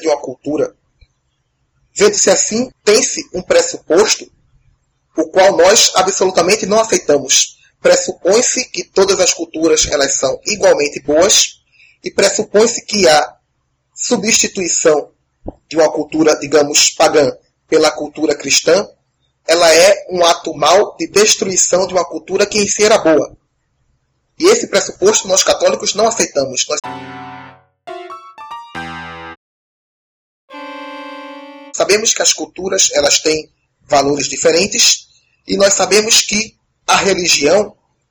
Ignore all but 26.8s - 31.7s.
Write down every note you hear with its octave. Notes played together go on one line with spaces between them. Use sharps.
F#2 C3 F#5 A5 B5
F4 F#4 E5 F5
C#6 E6
A5 D6
A#5 D6
E2 G5 G6
C#4 D4 C5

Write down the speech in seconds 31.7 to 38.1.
sabemos que as culturas elas têm valores diferentes e nós sabemos que a religião,